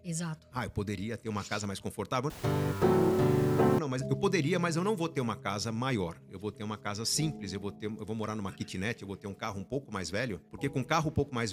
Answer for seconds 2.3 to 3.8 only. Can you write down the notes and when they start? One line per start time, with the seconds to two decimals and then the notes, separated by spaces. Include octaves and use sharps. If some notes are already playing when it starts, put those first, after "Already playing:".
2.44 G2 B2 D3
2.82 C3 E3 F#3 A3 C4 F#4
3.19 G2 B2 D3
3.57 F#3 A3 C4 F#4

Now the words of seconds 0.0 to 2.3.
Exato. Ah, eu poderia ter uma casa mais confortável?